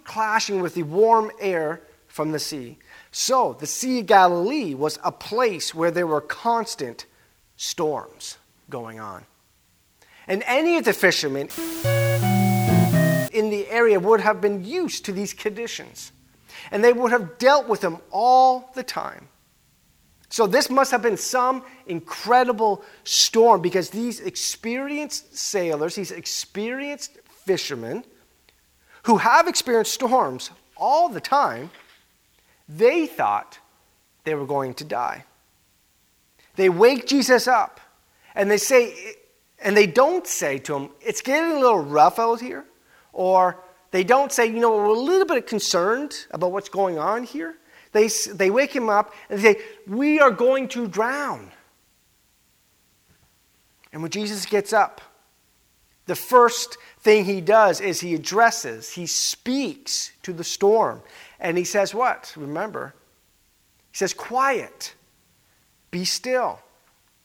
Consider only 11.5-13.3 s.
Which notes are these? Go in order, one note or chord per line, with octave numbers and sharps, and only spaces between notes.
E4
A#2 C#5 F#5
G3 F#5
A2 F3 F#4
C3 E3 D#5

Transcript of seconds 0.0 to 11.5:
clashing with the warm air from the sea. So, the Sea of Galilee was a place where there were constant storms going on. And any of the fishermen